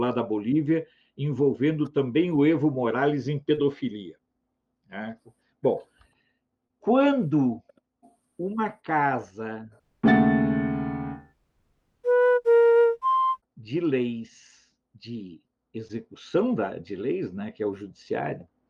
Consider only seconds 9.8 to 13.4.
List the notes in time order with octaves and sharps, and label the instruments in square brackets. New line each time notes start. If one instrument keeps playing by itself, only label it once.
[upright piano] D#2 C#3 A3 F#5 A6
[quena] B4
A#4
C6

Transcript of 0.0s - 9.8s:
lá da Bolívia, envolvendo também o Evo Morales em pedofilia. Né? Bom, quando uma casa